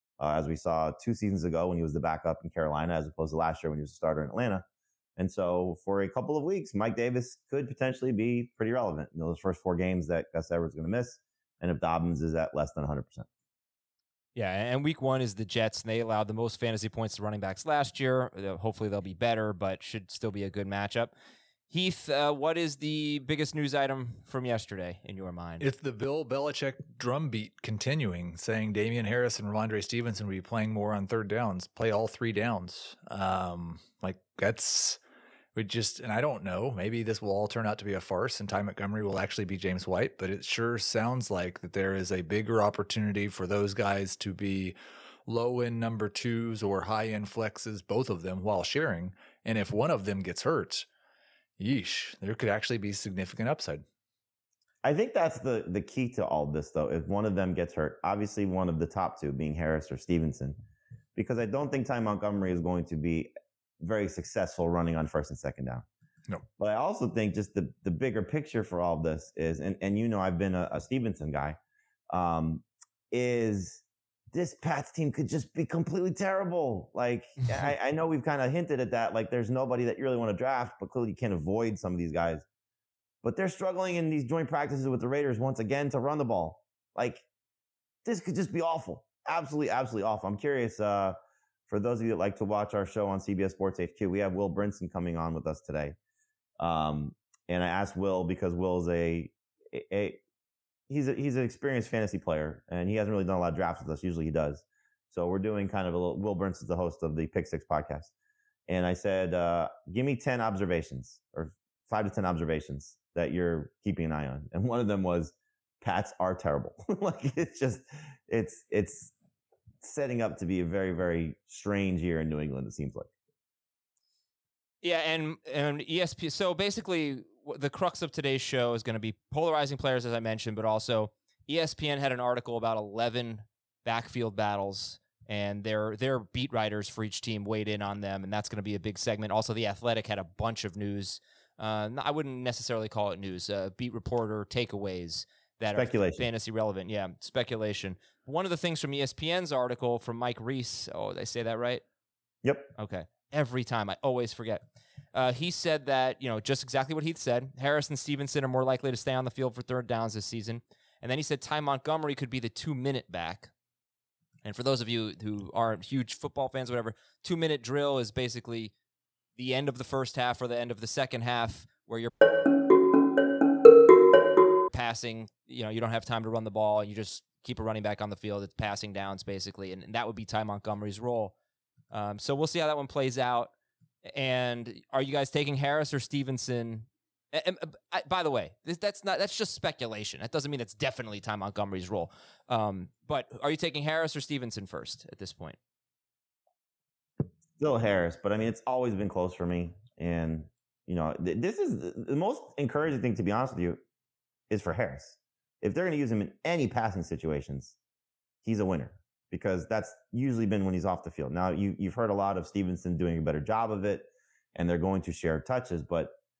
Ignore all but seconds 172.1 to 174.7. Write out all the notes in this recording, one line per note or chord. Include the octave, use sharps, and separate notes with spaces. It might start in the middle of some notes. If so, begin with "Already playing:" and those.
C#5
C#4
F#4
C#4
C#5
C#4
A#4
F#4
C#5
F#4